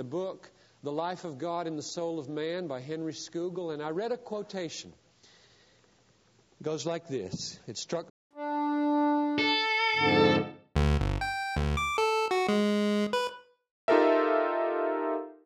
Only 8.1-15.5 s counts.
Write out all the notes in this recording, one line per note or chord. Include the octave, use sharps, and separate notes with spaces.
D4
A4
F2 G#2 D3
D2
G1
G5
D2
D6
A4
F#4
G#3
B4
D#4 F4 G4 A4 A#4 E5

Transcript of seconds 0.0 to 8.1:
book, The Life of God in the Soul of Man by Henry Scougal, and I read a quotation. It goes like this. It struck